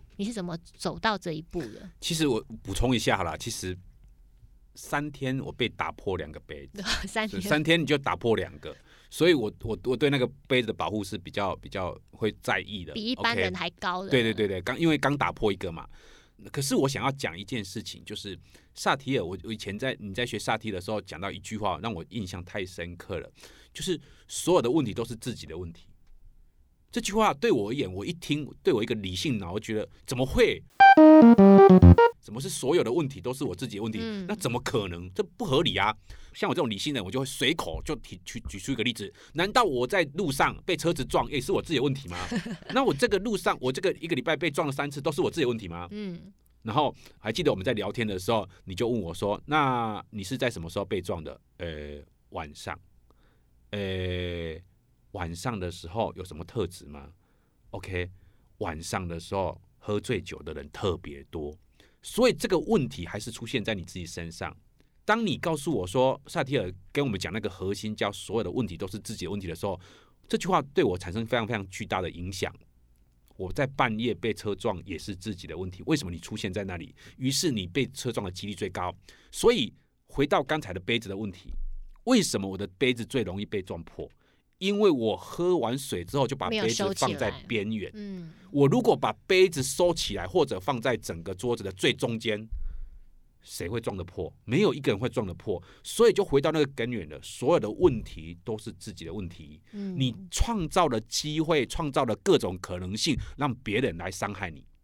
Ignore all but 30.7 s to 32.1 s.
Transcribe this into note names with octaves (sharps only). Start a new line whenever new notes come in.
G5
D#4
A#3
G3
G4
F#3
F2
A#4